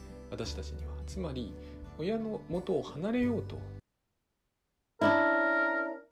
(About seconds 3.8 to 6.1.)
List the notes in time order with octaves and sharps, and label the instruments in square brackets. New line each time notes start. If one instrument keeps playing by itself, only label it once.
[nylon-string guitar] C#4 D4 E4 [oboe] A#4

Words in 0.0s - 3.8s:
私たちには。つまり親の元を離れようと